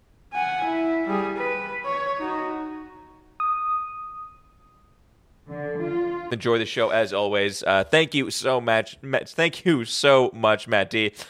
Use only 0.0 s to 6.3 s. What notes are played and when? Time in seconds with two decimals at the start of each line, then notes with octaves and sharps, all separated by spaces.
0.33 F#5 G#5
0.64 E4
1.07 G3 G#4
1.37 B4
1.85 C#5
2.18 D#4 F#4
3.40 D#6
5.50 D3
5.80 F4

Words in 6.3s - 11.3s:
Enjoy the show as always. Uh, thank you so much. Matt, thank you so much, Matt D.